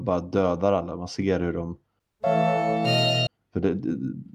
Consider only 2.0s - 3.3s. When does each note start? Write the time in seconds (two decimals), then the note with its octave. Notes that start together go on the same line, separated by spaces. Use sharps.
2.24 E3 A3 A4 C#5 E5 F5
2.85 B2 D#5 F6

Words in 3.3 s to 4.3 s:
för det, det-